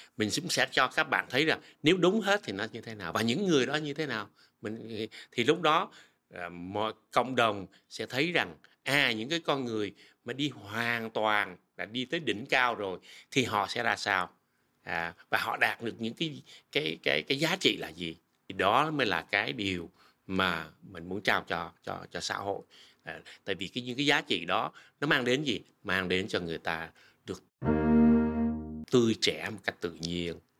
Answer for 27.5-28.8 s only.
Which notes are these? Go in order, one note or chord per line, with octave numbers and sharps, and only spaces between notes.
D#2 A#3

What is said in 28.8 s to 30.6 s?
tươi trẻ một cách tự nhiên